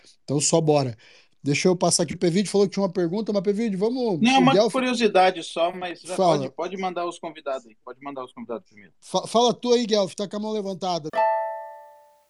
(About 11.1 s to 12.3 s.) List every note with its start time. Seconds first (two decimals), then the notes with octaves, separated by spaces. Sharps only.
11.13 D5 E5 A5